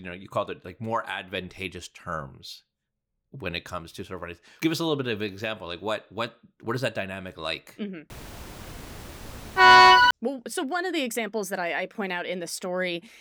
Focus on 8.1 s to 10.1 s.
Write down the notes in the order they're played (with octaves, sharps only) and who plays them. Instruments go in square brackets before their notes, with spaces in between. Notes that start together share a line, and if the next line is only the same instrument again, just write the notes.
[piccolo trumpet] F#4 [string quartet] B5 F#6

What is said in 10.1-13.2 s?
well so one of the examples that I, I, point out in the story